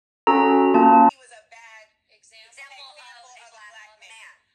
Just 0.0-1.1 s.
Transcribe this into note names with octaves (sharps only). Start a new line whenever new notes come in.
C#4 F#4 A4 A#5
A#3 C#4 F4 A5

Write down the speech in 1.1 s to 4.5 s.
he was a bad Example, example of, a black, man.